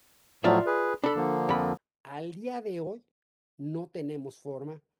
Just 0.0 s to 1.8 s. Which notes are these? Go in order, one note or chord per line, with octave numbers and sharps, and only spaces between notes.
A2 F3 F#3 F4 D5 E5
G#4 B4
D4 A4 B5
D3 F3 A#3
F2 B5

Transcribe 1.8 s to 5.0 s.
al día de hoy no tenemos forma